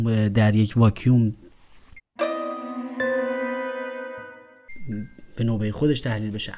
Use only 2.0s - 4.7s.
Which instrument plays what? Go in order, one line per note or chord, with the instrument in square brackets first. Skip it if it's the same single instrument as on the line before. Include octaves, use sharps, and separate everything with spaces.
[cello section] B3 C4 [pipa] E4 D5 D#5
[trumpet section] D#4 B4 [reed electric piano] C5 A6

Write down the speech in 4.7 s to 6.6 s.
به نوبه خودش تحلیل بشه.